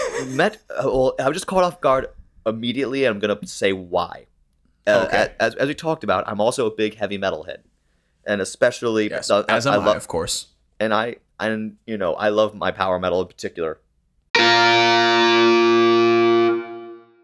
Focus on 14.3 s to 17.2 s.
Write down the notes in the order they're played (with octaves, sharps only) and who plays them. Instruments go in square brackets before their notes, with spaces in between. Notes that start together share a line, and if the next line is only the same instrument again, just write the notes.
[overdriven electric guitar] F4 A#4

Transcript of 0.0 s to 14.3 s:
met. Well, I was just caught off guard immediately, and I'm gonna say why. Uh, Okay. as, as we talked about, I'm also a big heavy metal head, and especially Yes, as am I, love- of course. and I and you know I love my power metal in particular.